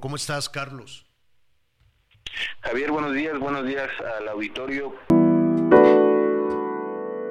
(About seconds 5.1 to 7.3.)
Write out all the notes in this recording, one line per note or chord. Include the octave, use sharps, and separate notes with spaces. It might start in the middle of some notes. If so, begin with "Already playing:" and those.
Already playing: E3 G3 B3 E4
A3 D4 F#4 B4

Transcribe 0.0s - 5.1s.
¿Cómo estás, Carlos? Javier, buenos días, buenos días al auditorio.